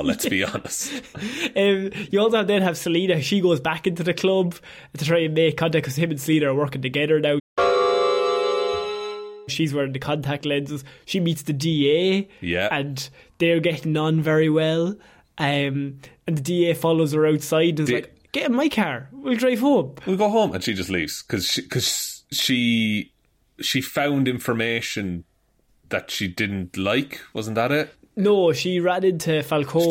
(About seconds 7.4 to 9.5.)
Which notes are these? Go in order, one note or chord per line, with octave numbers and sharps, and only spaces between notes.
G#3 G4 B4 C#5 F5 D6 E6